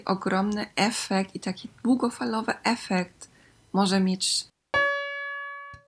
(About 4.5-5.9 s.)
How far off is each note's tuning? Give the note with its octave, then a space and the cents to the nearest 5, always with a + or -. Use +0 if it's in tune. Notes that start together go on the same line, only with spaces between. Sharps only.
C#5 +35